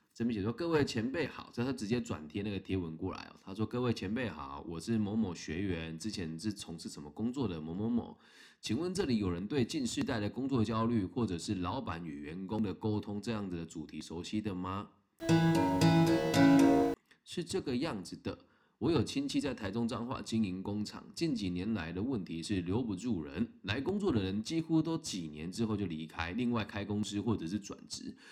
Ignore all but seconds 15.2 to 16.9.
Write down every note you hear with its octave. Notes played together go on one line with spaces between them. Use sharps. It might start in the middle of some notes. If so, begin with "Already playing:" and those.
Already playing: E4
E3
F#2
E3
D#2 E4
C#3 E3
D#2